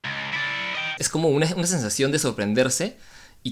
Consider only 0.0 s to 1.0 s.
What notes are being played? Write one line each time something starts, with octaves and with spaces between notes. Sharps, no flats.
C#2
E4 D5
D#5 G5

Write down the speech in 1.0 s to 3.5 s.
es como una, una sensación de sorprenderse y